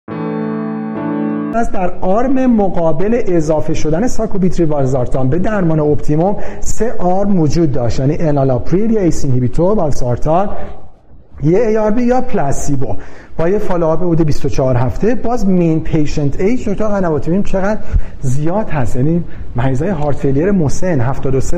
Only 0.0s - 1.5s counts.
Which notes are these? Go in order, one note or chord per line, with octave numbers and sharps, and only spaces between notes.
A2 E3 A3 D4
A2 E3 A3 D4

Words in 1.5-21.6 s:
از در arm مقابل اضافه شدن sacubitril valsartan به درمان optimum سه arm وجود داشت. یعنی enalapril یا ACE inhibitor ARB یا placebo با یه follow-up بوده 24 هفته. باز mean patient age دکتر قنواتی ببینیم چقدر زیاد هست. یعنی مریضای heart failure مسن 73